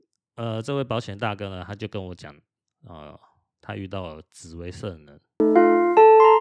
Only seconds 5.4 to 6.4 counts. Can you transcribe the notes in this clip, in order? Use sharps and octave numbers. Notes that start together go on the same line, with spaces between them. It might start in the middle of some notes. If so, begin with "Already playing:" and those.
Already playing: A3 D#4 A4
F4 F5
A4 A5
C6
A#5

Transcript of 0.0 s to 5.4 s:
呃，这位保险大哥呢，他就跟我讲，呃，他遇到了紫微圣人